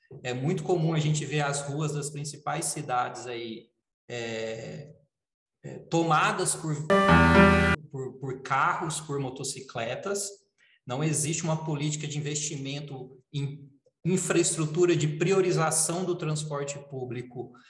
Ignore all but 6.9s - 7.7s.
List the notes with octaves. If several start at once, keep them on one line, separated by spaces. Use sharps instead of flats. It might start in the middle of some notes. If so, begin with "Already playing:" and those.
Already playing: G3 D5
E2
G3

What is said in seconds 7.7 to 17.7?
por, por carros, por motocicletas. Não existe uma política de investimento em infraestrutura de priorização do transporte público